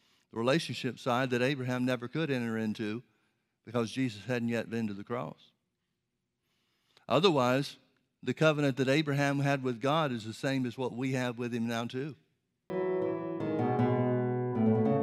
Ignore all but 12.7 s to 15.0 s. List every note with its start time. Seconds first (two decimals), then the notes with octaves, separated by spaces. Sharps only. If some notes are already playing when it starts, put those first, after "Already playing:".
Already playing: E3 F#3
13.02 E3
13.40 D#3 G#3
13.59 B2
13.79 B2
14.55 A2 A3
14.66 A2
14.75 B2
14.85 C#3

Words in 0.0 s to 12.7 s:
the relationship side that Abraham never could enter into because Jesus hadn't yet been to the cross. Otherwise, the covenant that Abraham had with God is the same as what we have with him now, too.